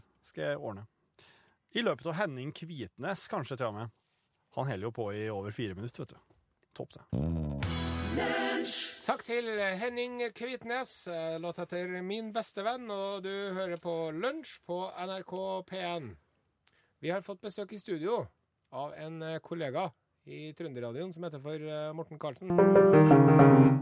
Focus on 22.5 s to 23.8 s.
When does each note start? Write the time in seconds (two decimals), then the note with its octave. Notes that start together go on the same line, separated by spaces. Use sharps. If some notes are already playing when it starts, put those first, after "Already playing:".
Already playing: F3
22.58 G3
22.76 G3
22.93 D#3
23.11 C#3
23.28 D#3
23.39 C#3
23.50 C3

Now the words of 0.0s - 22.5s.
skal jeg ordne. I løpet av Henning Kvitnes, kanskje til og med. Han holder jo på i over fire minutter, vet du. Topp, det. Takk til Henning Kvitnes, eh, låt etter Min beste venn, og du hører på Lunsj på NRK P1. Vi har fått besøk i studio av en eh, kollega i Trønderradioen som heter for eh, Morten Karlsen.